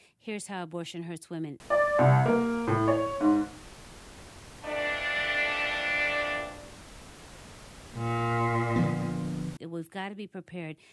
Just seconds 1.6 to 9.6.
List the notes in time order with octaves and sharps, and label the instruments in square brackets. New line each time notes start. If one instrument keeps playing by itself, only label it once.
[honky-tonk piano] D5
C2
A#3
A2
C#5
G#2
[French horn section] F2 E3 A3 D4
[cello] A#2
[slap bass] D3 F3 B3